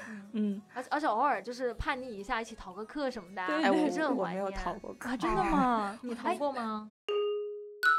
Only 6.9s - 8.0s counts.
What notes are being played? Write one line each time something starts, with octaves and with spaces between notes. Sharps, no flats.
G#4
E6 F#6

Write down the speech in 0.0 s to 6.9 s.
嗯，而而且偶尔就是叛逆一下，一起逃个课什么的。哎，我我没有逃过课，真的吗？你逃过吗？